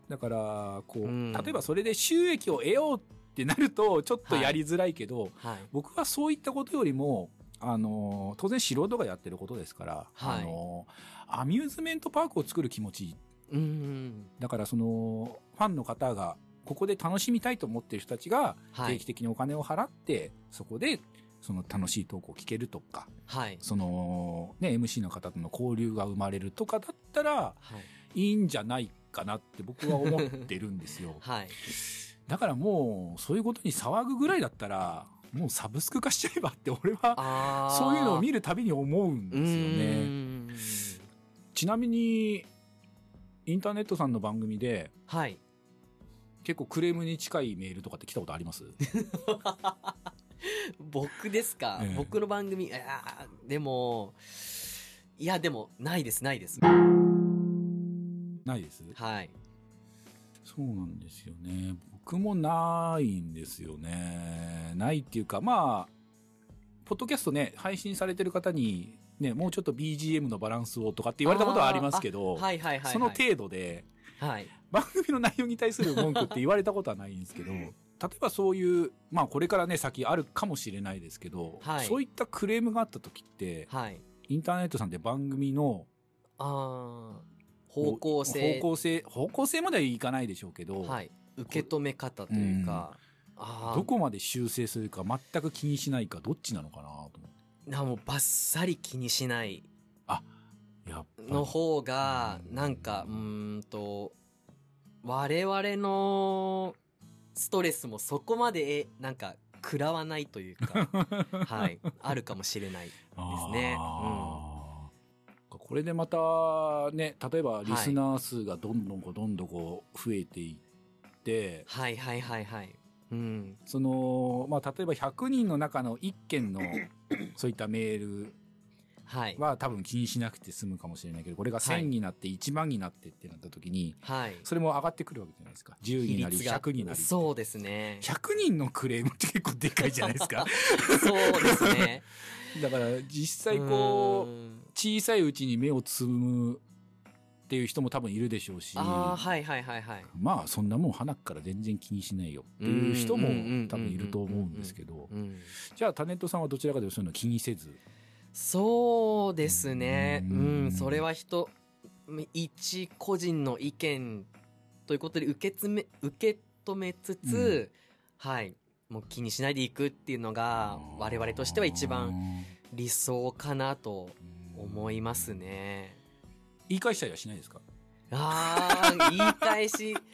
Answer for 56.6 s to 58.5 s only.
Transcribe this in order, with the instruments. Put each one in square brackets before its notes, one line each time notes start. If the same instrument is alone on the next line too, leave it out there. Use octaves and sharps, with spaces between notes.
[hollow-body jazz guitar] F3 G#3 F4 G#5 A#5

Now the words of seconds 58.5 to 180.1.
ないです？はい。そうなんですよね。僕もないんですよね。ないっていうか、まあ、ポッドキャストね、配信されてる方に、ね、もうちょっと BGM のバランスをとかって言われたことはありますけど、はいはいはい、はい。その程度で、はい。番組の内容に対する文句って言われたことはないんですけど、例えばそういう、まあこれからね、先あるかもしれないですけど、はいそういったクレームがあった時って、はい。インターネットさんで番組のああ、方向性。方向性、方向性まではいかないでしょうけど、はい。受け止め方というか、ああ、どこまで修正するか全く気にしないかどっちなのかなと思って。なもうバッサリ気にしない。やっぱり。の方が、うん。なんか、うーんと、我々のストレスもそこまで、えなんか、食らわないというか、はい、あるかもしれないですね。あー。これでまたね、例えばリスナー数がどんどんこうどんどんこう増えていって、はいはいはいはい。うん。その、まあ、例えば100人の中の1件の そういったメール は多分気にしなくて済むかもしれないけど、これが1000になって1万になってってなった時に、はい。それも上がってくるわけじゃないですか。10になり、比率が100になり。そうですね。100人のクレームって結構でかいじゃないですか。そうですね。だから実際こう、ん小さいうちに目をつむっていう人も多分いるでしょうし、ああ、はいはいはいはい。まあそんなもん花から全然気にしないよっていう人もうんうんうんうん多分いると思うんですけど、うんじゃあタネットさんはどちらかというとそういうの気にせず、そうですね。ううんん、それは人、一個人の意見ということで受けつめ、受け止めつつ、はい。もう気にしないでいくっていうのが、我々としては一番理想かなと思いますね。言い返したりはしないですか？ああ、言い返し、